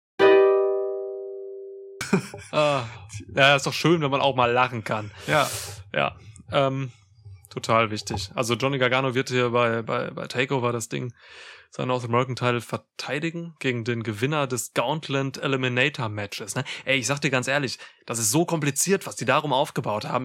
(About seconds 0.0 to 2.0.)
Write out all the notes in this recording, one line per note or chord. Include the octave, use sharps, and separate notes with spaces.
G4 B4 D5 D#5